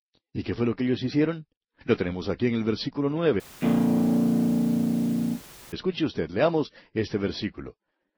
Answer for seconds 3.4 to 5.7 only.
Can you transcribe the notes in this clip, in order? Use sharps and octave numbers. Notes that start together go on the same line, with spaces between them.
F2 A#2 D3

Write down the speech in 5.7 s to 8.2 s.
Escuche usted, leamos este versículo.